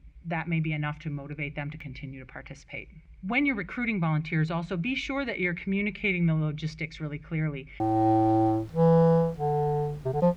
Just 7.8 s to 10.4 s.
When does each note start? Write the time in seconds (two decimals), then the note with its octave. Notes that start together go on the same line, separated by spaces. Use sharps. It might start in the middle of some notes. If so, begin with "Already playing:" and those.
Already playing: A2
8.72 E3
9.39 D3
10.05 C3
10.13 D3
10.22 F3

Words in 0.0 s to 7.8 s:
that may be enough to motivate them to continue to participate when you're recruiting volunteers, also be sure that you're communicating the logistics really clearly.